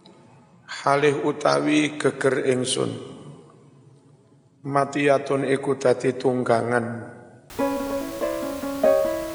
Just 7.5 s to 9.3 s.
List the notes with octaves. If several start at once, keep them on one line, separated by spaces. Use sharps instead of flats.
C#4 B4 C#5
C#4
B4 C#5
E4
E4 C5 D5
C#4
C#4
G4 C#5 D#5
E4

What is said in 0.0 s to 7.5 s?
Halih utawi geger ingsun. Matiyatun iku dadi tunggangan.